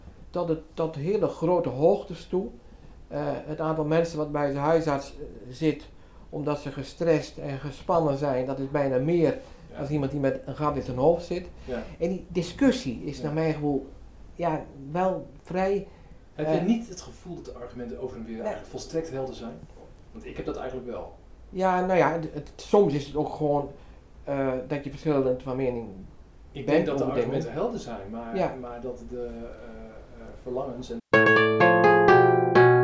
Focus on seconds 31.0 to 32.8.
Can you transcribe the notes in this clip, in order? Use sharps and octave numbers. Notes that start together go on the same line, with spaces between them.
A2 C#5
C#5
D5
F3 C#5
G#4
B2 G4
B2 C#4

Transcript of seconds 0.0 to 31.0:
tot, het, tot hele grote hoogtes toe. Eh, het aantal mensen wat bij zijn huisarts zit omdat ze gestrest en gespannen zijn, dat is bijna meer Ja. als iemand die met een gat in zijn hoofd zit. Ja. En die discussie is Ja. naar mijn gevoel ja, wel vrij. Heb je Eh. niet het gevoel dat de argumenten over en weer eigenlijk volstrekt helder zijn? Want ik heb dat eigenlijk wel. Ja, nou ja, het, het- soms is het ook gewoon eh, dat je verschillend van mening Ik bent denk dat de argumenten helder zijn, maar, maar dat de eh, verlangens en